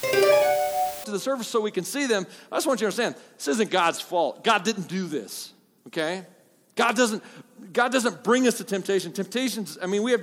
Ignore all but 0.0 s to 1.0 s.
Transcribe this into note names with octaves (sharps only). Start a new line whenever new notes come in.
C5
G4
D5
G#5
F#5